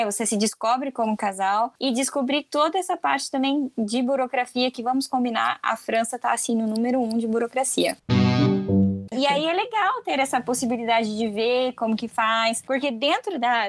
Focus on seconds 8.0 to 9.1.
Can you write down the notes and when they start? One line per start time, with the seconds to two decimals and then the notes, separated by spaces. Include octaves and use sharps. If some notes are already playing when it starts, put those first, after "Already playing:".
8.10 G2 B2
8.38 D3 G3
8.68 G2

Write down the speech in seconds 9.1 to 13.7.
E aí é legal ter essa possibilidade de ver como que faz, porque dentro da,